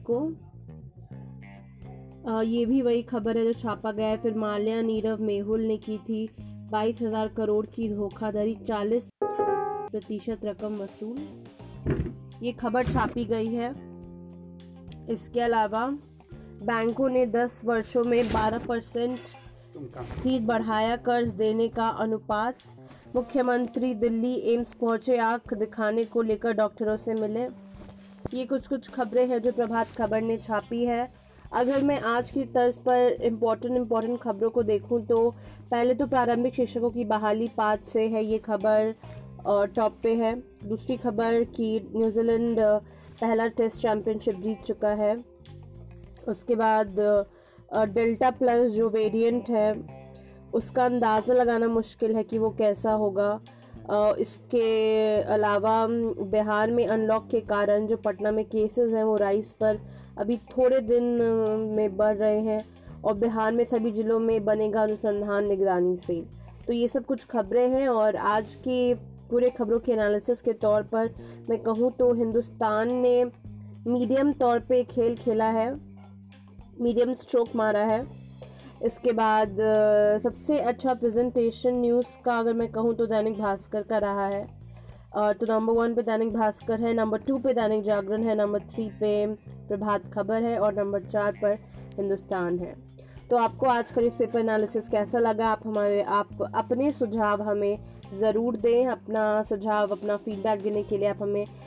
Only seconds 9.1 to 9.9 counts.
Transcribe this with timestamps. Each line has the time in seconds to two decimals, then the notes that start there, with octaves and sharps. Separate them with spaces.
9.22 G#4
9.39 G#4
9.47 G4